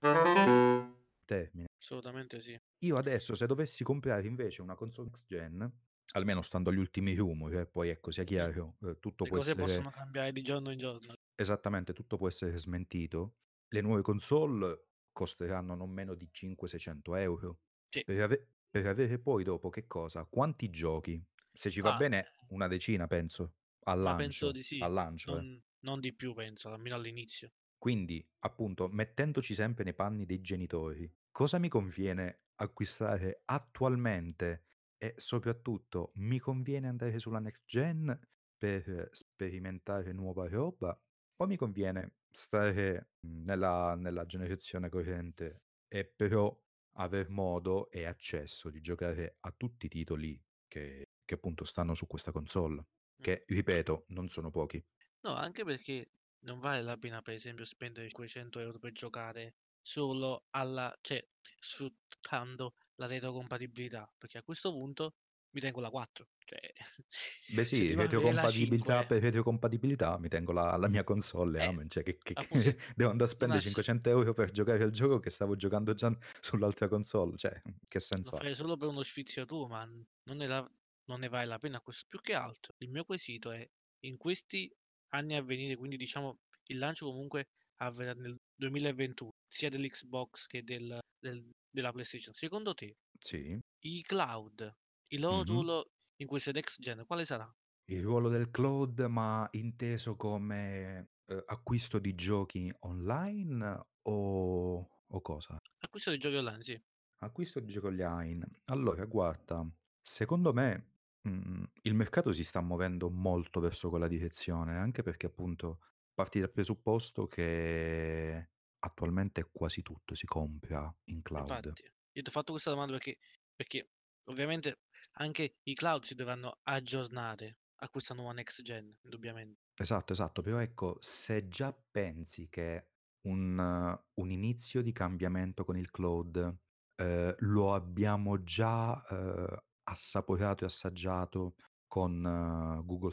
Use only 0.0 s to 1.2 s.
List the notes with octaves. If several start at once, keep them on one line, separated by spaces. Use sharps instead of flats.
D3
E3
F3
G3
B2